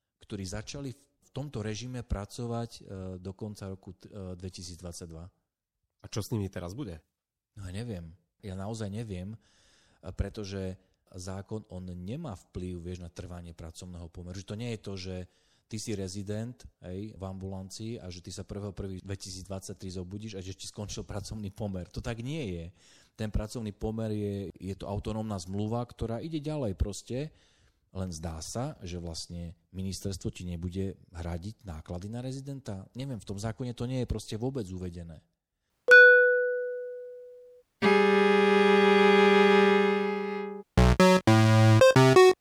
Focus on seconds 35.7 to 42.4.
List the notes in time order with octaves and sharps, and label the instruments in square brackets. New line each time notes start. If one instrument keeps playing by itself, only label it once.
[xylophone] B4 F#6
[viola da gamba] G3 G#4
[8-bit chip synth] B1
F#3
A2
C5
C3
F#4